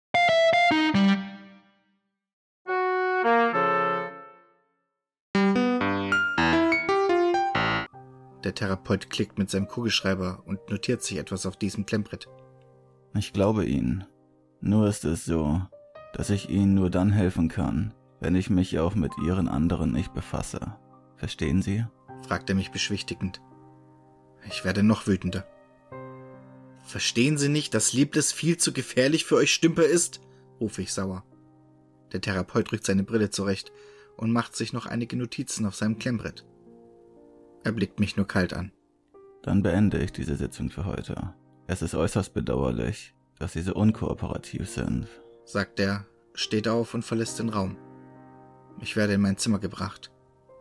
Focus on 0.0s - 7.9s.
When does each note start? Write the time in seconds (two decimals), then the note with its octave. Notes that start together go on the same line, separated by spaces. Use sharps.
0.15 F5
0.29 E5
0.53 F5
0.71 D#4
0.95 G3
2.68 F#4
3.24 A#3
3.53 C#3 F3 A4
5.35 G3
5.56 B3
5.81 G2
6.12 F6
6.38 E2
6.53 E4
6.72 C#7
6.89 G4
7.09 F4
7.34 G5
7.55 A1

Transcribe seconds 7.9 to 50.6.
Der Therapeut klickt mit seinem Kugelschreiber und notiert sich etwas auf diesem Klemmbrett. Ich glaube Ihnen. Nur ist es so, dass ich Ihnen nur dann helfen kann, wenn ich mich auch mit Ihren anderen nicht befasse. Verstehen Sie? fragt er mich beschwichtigend. Ich werde noch wütender. Verstehen Sie nicht, dass Liebles viel zu gefährlich für euch Stümper ist? rufe ich sauer. Der Therapeut rückt seine Brille zurecht und macht sich noch einige Notizen auf seinem Klemmbrett. Er blickt mich nur kalt an. Dann beende ich diese Sitzung für heute. Es ist äußerst bedauerlich, dass Sie so unkooperativ sind, sagt er, steht auf und verlässt den Raum. Ich werde in mein Zimmer gebracht.